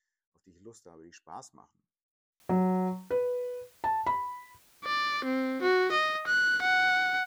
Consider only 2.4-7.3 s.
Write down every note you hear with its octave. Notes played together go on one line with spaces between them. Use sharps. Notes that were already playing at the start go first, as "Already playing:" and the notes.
F#3
B4
A5
B5
D5
C4
F#4
D#5
F#6
F#5